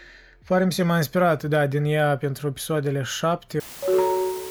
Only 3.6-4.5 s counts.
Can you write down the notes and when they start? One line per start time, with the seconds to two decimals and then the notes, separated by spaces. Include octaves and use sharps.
3.82 C#5
3.88 F#4
3.93 A4
3.98 A#5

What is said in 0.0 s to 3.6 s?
Pare mi se m-a inspirat, da, din ea pentru episoadele 7,